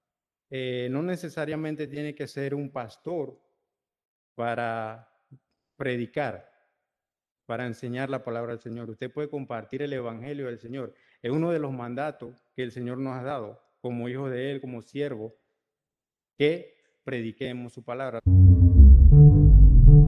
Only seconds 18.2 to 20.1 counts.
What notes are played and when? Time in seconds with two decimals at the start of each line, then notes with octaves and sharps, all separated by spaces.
18.26 F#2
18.46 F2
18.60 F2
18.75 C#2
18.93 F1
19.11 D3
19.31 G2
19.45 G#1
19.68 E1
19.87 D3